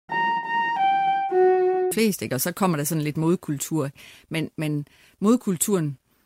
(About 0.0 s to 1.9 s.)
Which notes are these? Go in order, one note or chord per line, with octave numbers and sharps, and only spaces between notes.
A#5
A#5
G5
F#4